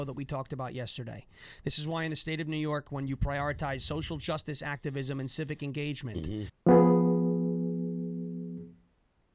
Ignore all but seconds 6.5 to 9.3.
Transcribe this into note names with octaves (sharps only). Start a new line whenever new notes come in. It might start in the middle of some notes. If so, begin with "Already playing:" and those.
F3 B3 G#4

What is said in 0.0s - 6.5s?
that we talked about yesterday. This is why, in the state of New York, when you prioritize social justice activism and civic engagement,